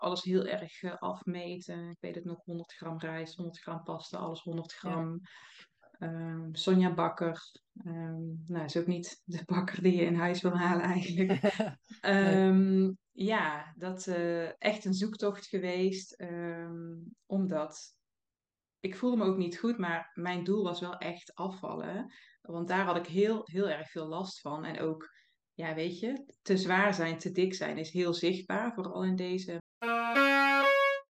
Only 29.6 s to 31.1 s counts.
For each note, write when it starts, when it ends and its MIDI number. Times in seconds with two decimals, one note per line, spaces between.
29.83 30.14 58
30.14 30.62 61
30.63 30.92 73